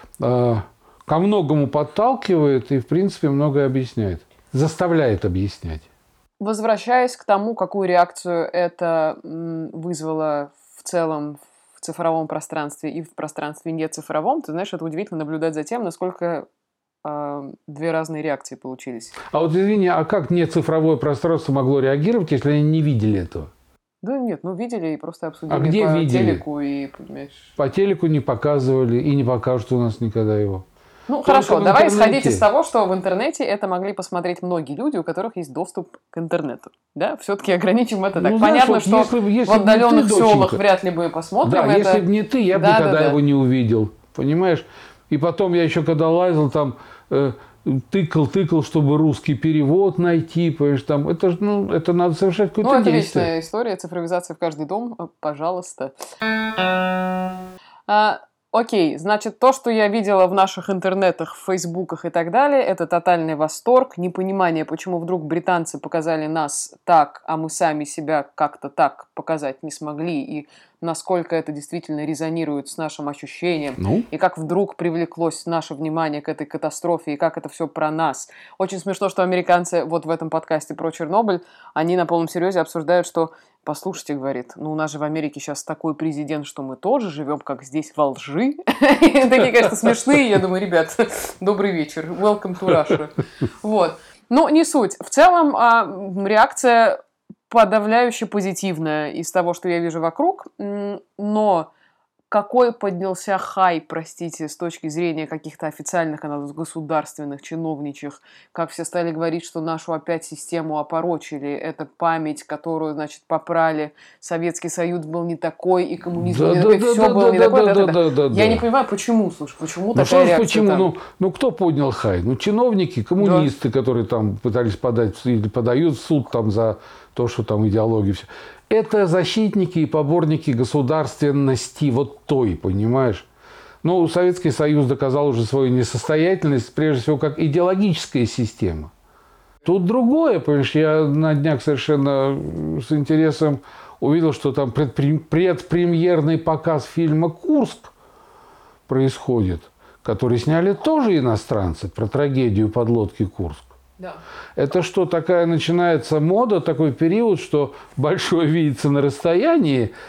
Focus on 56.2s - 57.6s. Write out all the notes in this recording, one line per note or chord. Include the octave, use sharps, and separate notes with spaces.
A3
F#3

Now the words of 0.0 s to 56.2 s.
э, ко многому подталкивает и, в принципе, многое объясняет, заставляет объяснять. Возвращаясь к тому, какую реакцию это вызвало в целом в цифровом пространстве и в пространстве не цифровом, ты знаешь, это удивительно наблюдать за тем, насколько э, две разные реакции получились. А вот извини, а как не цифровое пространство могло реагировать, если они не видели этого? Да нет, ну видели и просто обсудили а где по видели? телеку и, понимаешь... По телеку не показывали и не покажут у нас никогда его. Ну Только хорошо, давай исходить из того, что в интернете это могли посмотреть многие люди, у которых есть доступ к интернету. Да, все-таки ограничим это так. Ну, Понятно, знаешь, что если, если в отдаленных ты, селах вряд ли мы посмотрим. Да, это... если бы не ты, я бы да, никогда да, да. его не увидел. Понимаешь? И потом я еще когда лазил там, э, тыкал, тыкал, чтобы русский перевод найти, понимаешь, там, это, ну, это надо совершать какое-то ну, это действие. вечная история, цифровизация в каждый дом, пожалуйста.